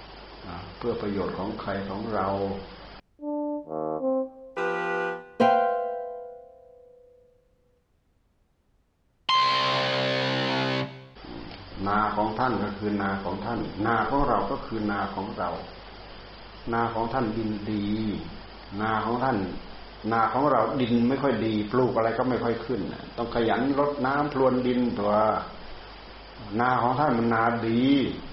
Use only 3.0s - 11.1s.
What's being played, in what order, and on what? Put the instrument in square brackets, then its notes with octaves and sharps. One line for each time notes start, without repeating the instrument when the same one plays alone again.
[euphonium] D4
D#2
C4
[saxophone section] F3 B3 G4 B4
[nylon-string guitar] B4 C5 E5 F5 G5
[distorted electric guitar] C2 C6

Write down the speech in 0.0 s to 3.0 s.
พื่อประโยชน์ของใครของเรา